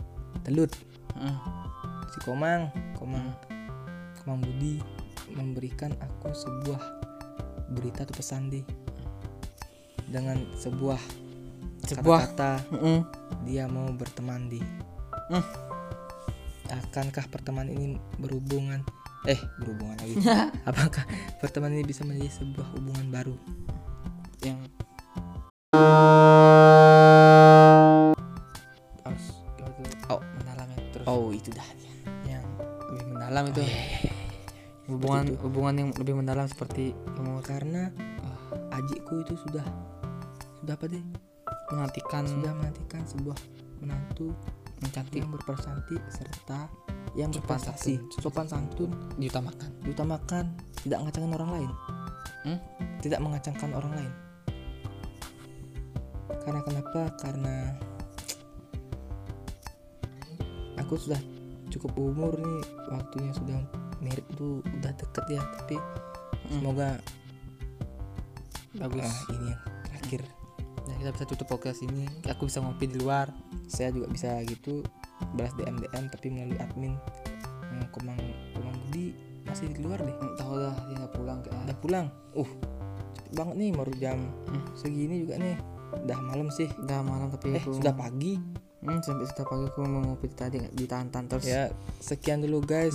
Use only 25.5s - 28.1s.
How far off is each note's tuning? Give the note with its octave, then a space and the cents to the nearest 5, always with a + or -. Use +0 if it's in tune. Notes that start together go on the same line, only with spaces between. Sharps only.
D#3 +5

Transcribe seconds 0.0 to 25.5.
Telut. Mm. si Komang. Komang Komang Budi memberikan aku sebuah berita atau pesan deh dengan sebuah Sebuah- kata Mm-mm. dia mau berteman di Hmm. akankah pertemanan ini berhubungan? Eh berhubungan lagi. Apakah pertemanan ini bisa menjadi sebuah hubungan baru? Yang